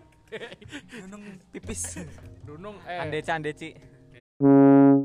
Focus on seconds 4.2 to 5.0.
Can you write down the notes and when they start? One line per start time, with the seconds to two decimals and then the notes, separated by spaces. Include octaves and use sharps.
4.42 C#3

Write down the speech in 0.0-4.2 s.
Nunung pipis. Nunung eh Andeci Andeci.